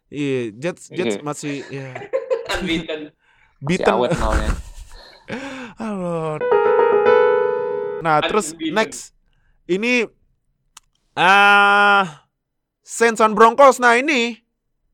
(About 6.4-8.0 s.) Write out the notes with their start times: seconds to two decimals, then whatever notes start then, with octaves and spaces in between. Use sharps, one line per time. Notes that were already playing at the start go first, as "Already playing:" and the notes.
6.41 B4
6.51 G#4 A#4
6.65 A4 B4
6.79 G#4 A#4
6.92 G#4 A#4
7.06 A4 B4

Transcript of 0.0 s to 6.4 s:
Iya, Jets Jets Iya. masih ya Unbeaten. Si beaten. awet nolnya. Halo.